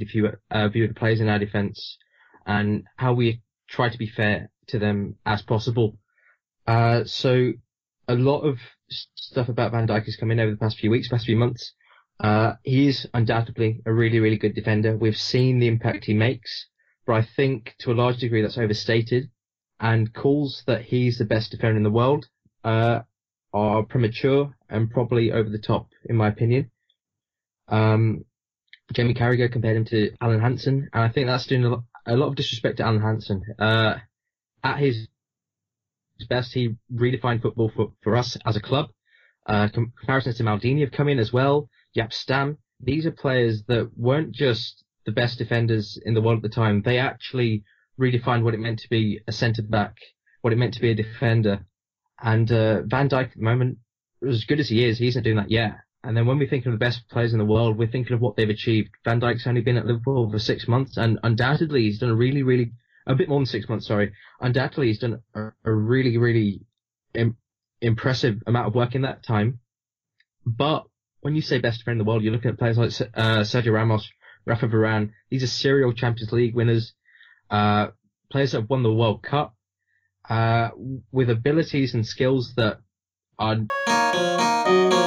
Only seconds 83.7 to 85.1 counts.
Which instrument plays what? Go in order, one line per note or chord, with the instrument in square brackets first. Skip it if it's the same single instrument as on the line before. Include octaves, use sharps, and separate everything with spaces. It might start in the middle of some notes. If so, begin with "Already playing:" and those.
Already playing: [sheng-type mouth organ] C#5
[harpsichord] A#3 D#4
F3
A#3 D#4
[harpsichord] F#2 [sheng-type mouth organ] D#5
[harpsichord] F3 A#3 [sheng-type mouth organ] C#5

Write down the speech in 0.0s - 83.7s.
view, uh, view the players in our defence, and how we try to be fair to them as possible. Uh, so a lot of stuff about Van Dijk has come in over the past few weeks, past few months. Uh, he is undoubtedly a really, really good defender. We've seen the impact he makes, but I think to a large degree that's overstated and calls that he's the best defender in the world uh, are premature and probably over the top, in my opinion. Um, Jamie Carragher compared him to Alan Hansen, and I think that's doing a lot, a lot of disrespect to Alan Hansen. Uh, at his best, he redefined football for, for us as a club. Uh, comparisons to Maldini have come in as well. Jaap Stam. These are players that weren't just the best defenders in the world at the time. They actually redefined what it meant to be a centre back, what it meant to be a defender. And uh, Van Dijk at the moment, as good as he is, he isn't doing that yet. And then when we think of the best players in the world, we're thinking of what they've achieved. Van Dijk's only been at Liverpool for six months, and undoubtedly he's done a really, really, a bit more than six months, sorry. Undoubtedly he's done a, a really, really Im- impressive amount of work in that time. But when you say best defender in the world, you're looking at players like uh, Sergio Ramos, Rafa Varane. These are serial Champions League winners uh, players that have won the World Cup, uh, with abilities and skills that are